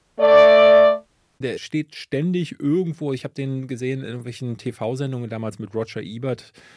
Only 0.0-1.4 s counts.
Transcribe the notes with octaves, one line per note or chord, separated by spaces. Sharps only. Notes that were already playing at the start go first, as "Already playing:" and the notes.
A3 D5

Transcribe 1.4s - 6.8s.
Der steht ständig irgendwo. Ich habe den gesehen in irgendwelchen TV-Sendungen damals mit Roger Ebert